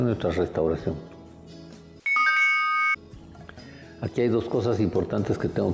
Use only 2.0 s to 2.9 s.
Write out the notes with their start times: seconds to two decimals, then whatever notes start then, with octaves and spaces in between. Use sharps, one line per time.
2.06 C#7
2.16 D#6
2.26 G6
2.36 C#7